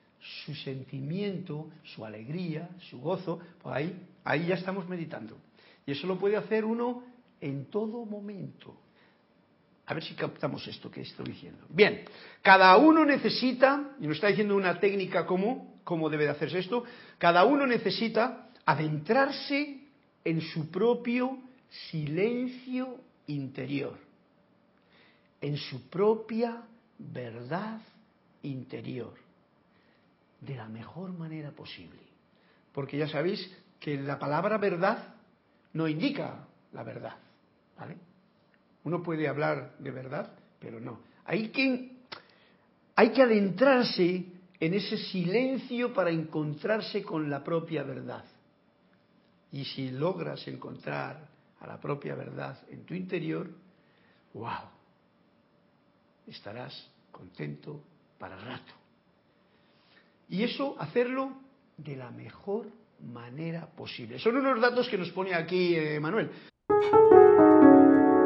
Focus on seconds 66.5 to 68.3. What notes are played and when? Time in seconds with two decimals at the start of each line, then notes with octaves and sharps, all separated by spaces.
66.70 G#4
66.93 A4
67.11 F#4
67.15 G#4
67.38 D#4
67.62 C#4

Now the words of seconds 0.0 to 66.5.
su sentimiento, su alegría, su gozo, pues ahí, ahí ya estamos meditando. Y eso lo puede hacer uno en todo momento. A ver si captamos esto que estoy diciendo. Bien, cada uno necesita, y nos está diciendo una técnica cómo, cómo debe de hacerse esto, cada uno necesita adentrarse en su propio silencio interior, en su propia verdad interior, de la mejor manera posible. Porque ya sabéis que la palabra verdad no indica la verdad. ¿vale? Uno puede hablar de verdad, pero no. Hay que, hay que adentrarse en ese silencio para encontrarse con la propia verdad. Y si logras encontrar a la propia verdad en tu interior, wow, estarás contento para rato. Y eso hacerlo de la mejor manera posible. Son unos datos que nos pone aquí eh, Manuel.